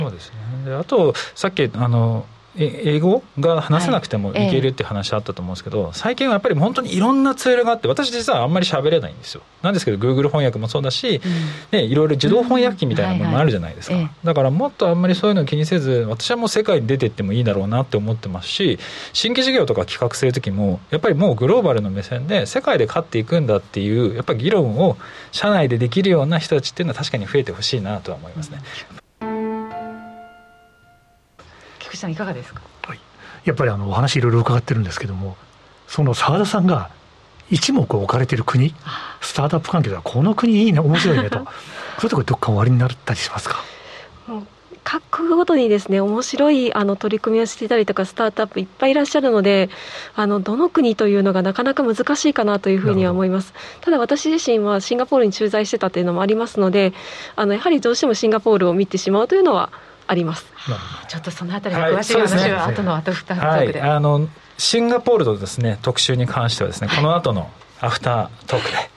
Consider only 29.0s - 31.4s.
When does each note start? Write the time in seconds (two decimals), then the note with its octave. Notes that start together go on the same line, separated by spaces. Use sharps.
29.21 A3
29.71 F5